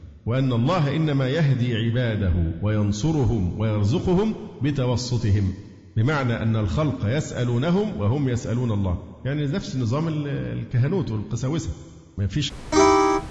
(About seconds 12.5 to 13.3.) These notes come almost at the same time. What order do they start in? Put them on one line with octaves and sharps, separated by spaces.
D#4 G4 E4